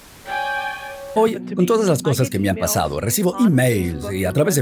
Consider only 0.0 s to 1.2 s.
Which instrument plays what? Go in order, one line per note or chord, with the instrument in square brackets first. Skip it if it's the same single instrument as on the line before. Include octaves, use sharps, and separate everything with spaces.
[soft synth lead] C#5 [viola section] D5 G5 G#5